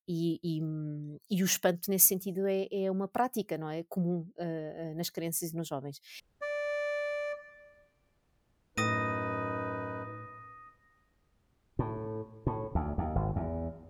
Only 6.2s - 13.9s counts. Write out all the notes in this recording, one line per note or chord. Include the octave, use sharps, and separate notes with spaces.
D5
F#2 A2 D#4 B4 D#6 A#6 D#7
A2
A2
D2
D#2
G#1
E2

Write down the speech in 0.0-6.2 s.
E, e, e, o espanto nesse sentido é, é uma prática, não é? Comum uh, nas crianças e nos jovens.